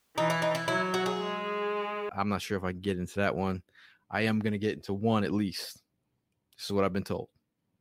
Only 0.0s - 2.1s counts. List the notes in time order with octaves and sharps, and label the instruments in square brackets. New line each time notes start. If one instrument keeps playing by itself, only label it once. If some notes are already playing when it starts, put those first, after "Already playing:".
[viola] E3 [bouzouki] D#4
[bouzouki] E4
D#4
E4
[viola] F#3 [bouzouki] E4
[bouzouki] F#4
G#4
[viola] G#3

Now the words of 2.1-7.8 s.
I'm not sure if I can get into that one. I am going to get into one at least. This is what I've been told.